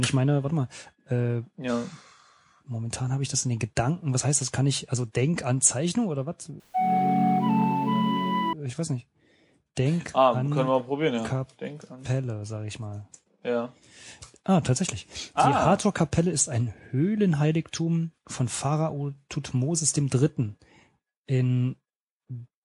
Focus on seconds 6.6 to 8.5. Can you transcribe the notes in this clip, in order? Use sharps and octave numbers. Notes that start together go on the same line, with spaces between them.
C#3 F#3 A3 F#5
B5
A5
B5
E4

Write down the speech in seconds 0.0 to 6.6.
Ich meine, warte mal, äh, Ja. momentan habe ich das in den Gedanken. Was heißt das? Kann ich, also denk an Zeichnung oder was?